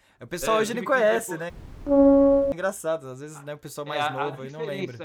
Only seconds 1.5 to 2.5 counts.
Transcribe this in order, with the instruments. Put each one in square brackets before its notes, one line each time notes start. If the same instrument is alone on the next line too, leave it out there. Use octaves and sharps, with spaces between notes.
[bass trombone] C#4